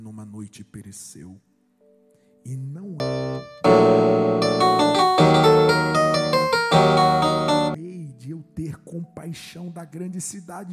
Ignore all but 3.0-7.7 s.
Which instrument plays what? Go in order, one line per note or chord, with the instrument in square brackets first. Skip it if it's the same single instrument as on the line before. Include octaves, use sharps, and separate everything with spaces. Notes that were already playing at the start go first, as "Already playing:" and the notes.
Already playing: [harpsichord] C2 C3 D5
A#1 A2 F#3
D5
F#4
D4
G4
F#4
D#2 D#3 F#3 G4
G4
A4
A#4
D#5
D5
C5
A#4
D#2 D#3 F#3 G4
F#4
D#4
D4